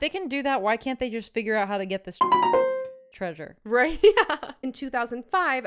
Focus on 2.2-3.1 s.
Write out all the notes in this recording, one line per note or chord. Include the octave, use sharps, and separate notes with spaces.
C6
B5
A#5
C5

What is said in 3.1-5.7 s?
treasure? Right. Yeah. In 2005,